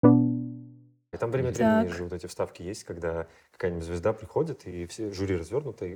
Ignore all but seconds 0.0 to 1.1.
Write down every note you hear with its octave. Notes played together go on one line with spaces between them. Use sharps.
B2 B3 D4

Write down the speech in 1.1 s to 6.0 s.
и там время от Так. времени же вот эти вставки есть, когда какая-нибудь звезда приходит, и все жюри развернуто, и